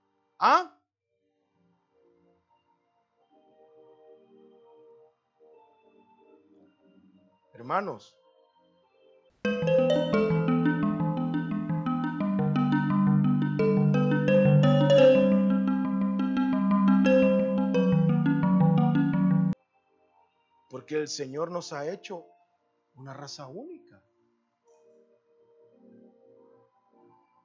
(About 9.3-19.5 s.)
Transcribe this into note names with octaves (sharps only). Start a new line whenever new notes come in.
G#3 B4
E3
C5
B3
D5
D4
G#3 A4
E3
B3
D4
G#3
E3
B3
D4
G#3
E3
B3
D4
G3
D3
B3
D4
G3
D3
B3
D4
G3 A4
D3
B3 B4
D4
G3 C5
D3
B3 C#5
D4
C#5
C4 C5
G3
G3
C4
C4
G3
G3
C4
C4
G3
G3
C4
C4 C5
G3
G3
C4
F#3 B4
D#3
A#3
C#4
F#3
D#3
A#3
C#4
F#3
D#3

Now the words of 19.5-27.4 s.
porque el Señor nos ha hecho una raza única.